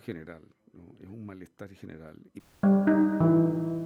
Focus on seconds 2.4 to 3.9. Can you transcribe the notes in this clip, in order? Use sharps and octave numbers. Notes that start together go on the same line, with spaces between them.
G3
D#4
E3